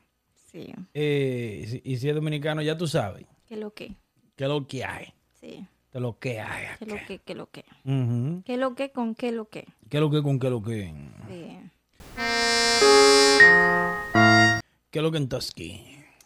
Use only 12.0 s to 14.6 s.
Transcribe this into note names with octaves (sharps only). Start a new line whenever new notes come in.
A#3 C4
C#4 G#4
F3 A#6
A2 F5 A#5